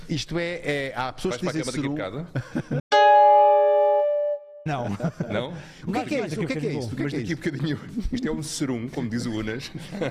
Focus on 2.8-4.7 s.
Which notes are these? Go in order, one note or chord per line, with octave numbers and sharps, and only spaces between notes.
G#4 D5